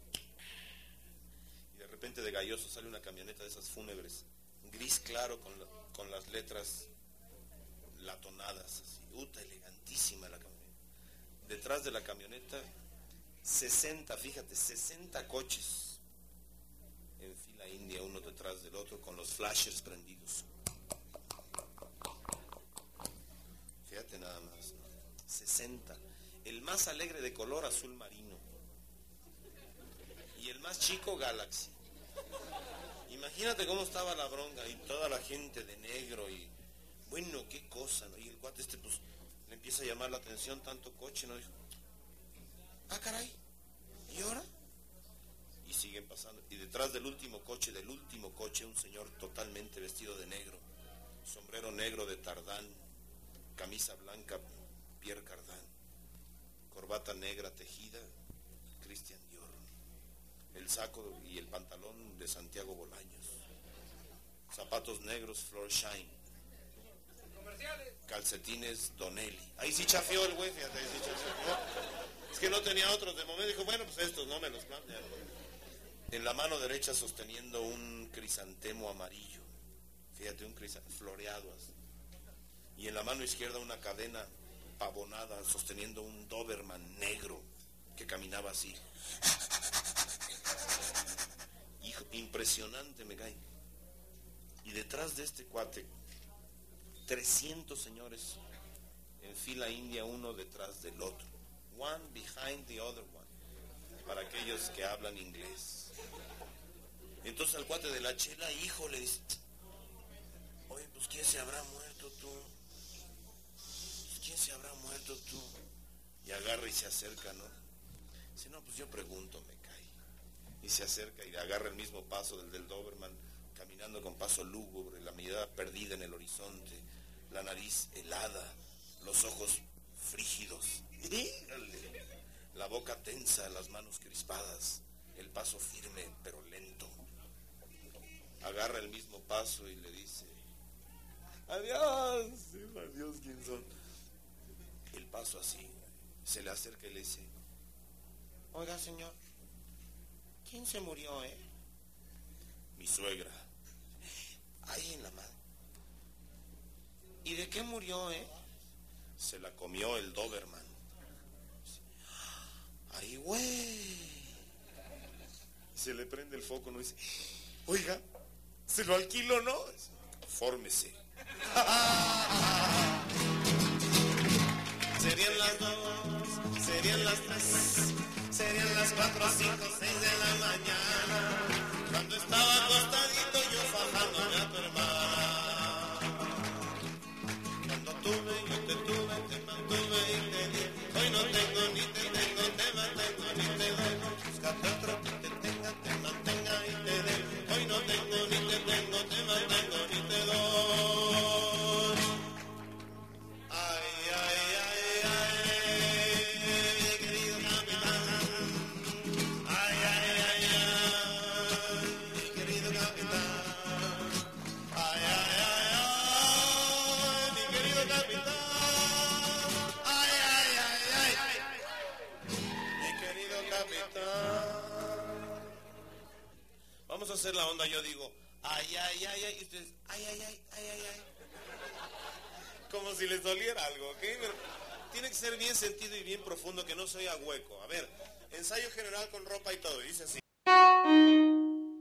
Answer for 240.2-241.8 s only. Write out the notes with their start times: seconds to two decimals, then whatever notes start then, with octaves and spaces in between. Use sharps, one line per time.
240.47 F#4
240.85 D#4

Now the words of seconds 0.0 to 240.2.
Y de repente de Galloso sale una camioneta de esas fúnebres, gris claro con, con las letras latonadas, así. Uta, elegantísima la camioneta. Detrás de la camioneta, 60, fíjate, 60 coches en fila india uno detrás del otro con los flashers prendidos. Fíjate nada más, 60. El más alegre de color azul marino. Y el más chico Galaxy. Imagínate cómo estaba la bronca y toda la gente de negro y bueno, qué cosa, ¿no? Y el cuate este pues le empieza a llamar la atención tanto coche, ¿no? Ah, caray, ¿y ahora? y siguen pasando. Y detrás del último coche, del último coche, un señor totalmente vestido de negro, sombrero negro de tardán, camisa blanca, Pierre Cardin, corbata negra tejida, Christian Dior, el saco y el pantalón de Santiago Bolaños, zapatos negros Flor Shine, calcetines Donelli. Ahí sí chafió el güey, fíjate, ahí sí chafió. Es que no tenía otros de momento, dijo, bueno, pues estos no me los plantean en la mano derecha sosteniendo un crisantemo amarillo, fíjate, un crisantemo floreado así. y en la mano izquierda una cadena pavonada sosteniendo un Doberman negro que caminaba así. Hijo, impresionante me cae. Y detrás de este cuate, 300 señores en fila india uno detrás del otro. One behind the other one. Para aquellos que hablan inglés. Entonces al cuate de la chela, hijo, le dice, oye, pues ¿quién se habrá muerto tú? Pues, ¿Quién se habrá muerto tú? Y agarra y se acerca, ¿no? Si no, pues yo pregunto, me cae. Y se acerca y agarra el mismo paso del del Doberman, caminando con paso lúgubre, la mirada perdida en el horizonte, la nariz helada, los ojos frígidos, la boca tensa, las manos crispadas el paso firme pero lento. Agarra el mismo paso y le dice, adiós, adiós, ¿quién son? El paso así, se le acerca y le dice, oiga señor, ¿quién se murió, eh? Mi suegra. Ahí en la mano. ¿Y de qué murió, eh? Se la comió el Doberman. Ay, güey se le prende el foco, no dice, oiga, ¿se lo alquilo no? Fórmese. serían las dos, serían las tres, serían las cuatro, cinco, seis de la mañana, cuando estaba acostadito ni te doy, búscate otro no tengo ni te tengo, te mantengo ni te doy. Ay, ay, ay, ay, querido capitán. Ay, ay, ay, ay, querido capitán. Ay, ay, ay, ay, mi querido capitán. Vamos a hacer la onda, yo digo, ay, ay, ay, ay, y ustedes, ay, ay, ay, ay, ay, ay. Como si les doliera algo, ¿ok? Tiene que ser bien sentido y bien profundo, que no soy a hueco. A ver, ensayo general con ropa y todo, dice así.